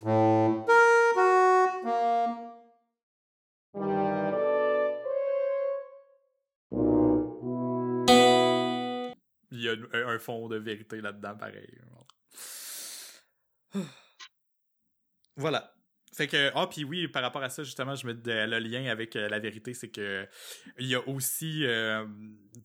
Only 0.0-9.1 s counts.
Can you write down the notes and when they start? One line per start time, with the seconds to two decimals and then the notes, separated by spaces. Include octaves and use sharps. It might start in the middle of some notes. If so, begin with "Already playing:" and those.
0.03 A2
0.68 A#4
1.16 F#4
1.84 A#3
3.75 G2 D#3 E3 G3
4.32 B2 D4 A4 D5
5.06 C5 C#5
6.72 B1 A#2
7.42 B2 E4 F#4
8.08 B3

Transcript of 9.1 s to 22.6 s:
Il y a un, un fond de vérité là-dedans, pareil. Voilà. Fait que ah puis oui par rapport à ça justement je me de- le lien avec euh, la vérité c'est que il y a aussi euh,